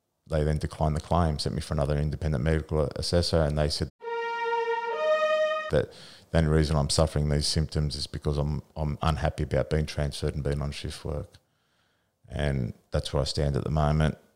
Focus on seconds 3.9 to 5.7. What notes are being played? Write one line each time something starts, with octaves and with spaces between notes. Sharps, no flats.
A#4
D#5